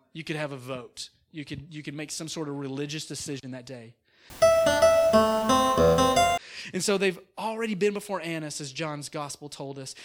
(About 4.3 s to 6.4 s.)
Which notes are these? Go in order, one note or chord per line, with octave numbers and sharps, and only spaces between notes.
E5
D4
E5
A3
C4
E2
C4
F5